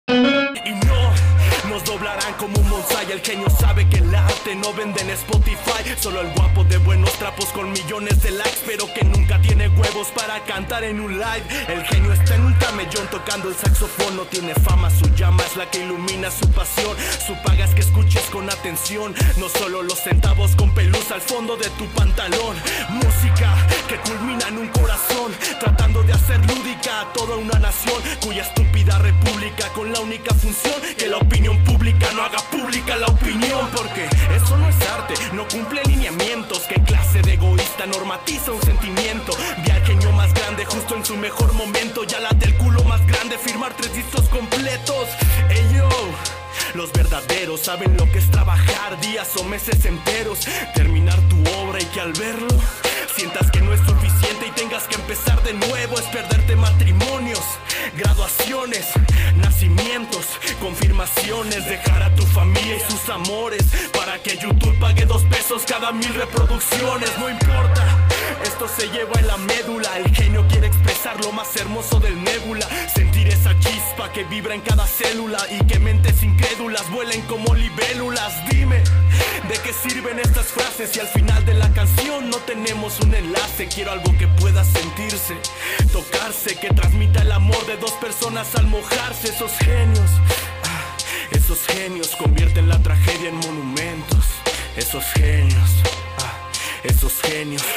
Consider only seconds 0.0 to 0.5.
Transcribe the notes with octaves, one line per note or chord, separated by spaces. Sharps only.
B3
C#4
C#4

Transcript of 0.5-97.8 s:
Y no, nos doblarán como un bonsai. El genio sabe que el arte no vende en Spotify. Solo el guapo de buenos trapos con millones de likes. Pero que nunca tiene huevos para cantar en un live. El genio está en un camellón tocando el saxofón. No tiene fama, su llama es la que ilumina su pasión. Su paga es escuches con atención. No solo los centavos con pelusa al fondo de tu pantalón. Música que culmina en un corazón. Tratando de hacer lúdica a toda una nación. Cuya estúpida república con la única función que la opinión pública no haga pública la opinión. Porque eso no es arte, no cumple lineamientos. ¿Qué clase de egoísta normatiza un sentimiento? Vi al genio más grande justo en su mejor momento. Ya la del culo más grande, saben lo que es trabajar días o meses enteros, terminar tu obra y que al verlo sientas que no es suficiente y tengas que empezar de nuevo, es perderte matrimonios, graduaciones, nacimientos, dejar a tu familia y sus amores para que YouTube pague dos pesos cada mil reproducciones, no importa. Esto se lleva en la médula, el genio quiere expresar lo más hermoso del nébula, sentir esa chispa que vibra en cada célula y que mentes incrédulas vuelen como libélulas. Dime, ¿de qué sirven estas frases si al final de la canción no tenemos un enlace? Quiero algo que pueda sentirse, tocarse, que transmita el amor de dos personas al mojarse, esos genios. Esos genios convierten la tragedia en monumentos. Esos genios. Esos genios